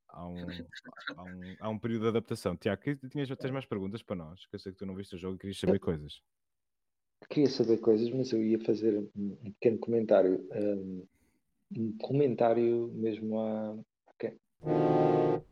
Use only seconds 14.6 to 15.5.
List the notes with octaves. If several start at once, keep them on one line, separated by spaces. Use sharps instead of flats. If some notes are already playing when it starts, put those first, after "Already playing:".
B2 D3 D#3 F3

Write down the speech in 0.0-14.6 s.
Há um, há um, há um período de adaptação. Tiago, tinhas, tens mais perguntas para nós? Que eu sei que tu não viste o jogo e querias saber coisas. Queria saber coisas, mas eu ia fazer um pequeno comentário. Um, um comentário mesmo a